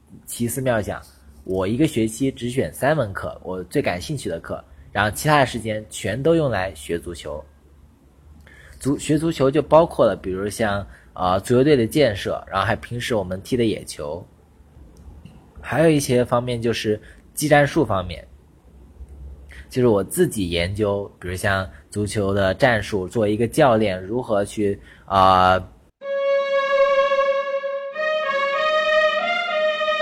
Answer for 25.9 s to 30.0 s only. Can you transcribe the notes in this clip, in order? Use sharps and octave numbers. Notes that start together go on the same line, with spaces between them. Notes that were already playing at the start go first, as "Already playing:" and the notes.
C#5
D#5
C#5
D#5
F5
D#5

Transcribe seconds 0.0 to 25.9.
奇思妙想，我一个学期只选三门课，我最感兴趣的课，然后其他的时间全都用来学足球。足学足球就包括了，比如像啊足球队的建设，然后还平时我们踢的野球，还有一些方面就是技战术方面，就是我自己研究，比如像足球的战术，作为一个教练如何去啊